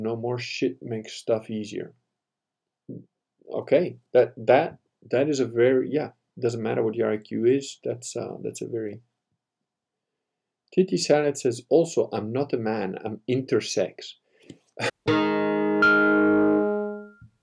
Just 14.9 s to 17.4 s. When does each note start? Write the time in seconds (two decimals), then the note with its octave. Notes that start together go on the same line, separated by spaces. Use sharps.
15.08 D#3 G#3
15.82 F6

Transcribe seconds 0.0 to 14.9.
know more shit makes stuff easier. Okay, that that that is a very yeah. It doesn't matter what your IQ is. That's uh, that's a very. Titty Salad says also, I'm not a man. I'm intersex.